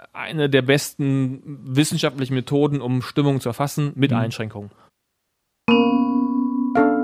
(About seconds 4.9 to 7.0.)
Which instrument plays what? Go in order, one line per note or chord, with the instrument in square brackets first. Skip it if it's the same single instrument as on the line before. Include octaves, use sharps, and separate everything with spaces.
[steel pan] A#3 [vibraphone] B3 C#4
[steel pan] D4 A4 F5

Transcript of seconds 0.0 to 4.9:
eine der besten wissenschaftlichen Methoden, um Stimmung zu erfassen, mit Einschränkungen.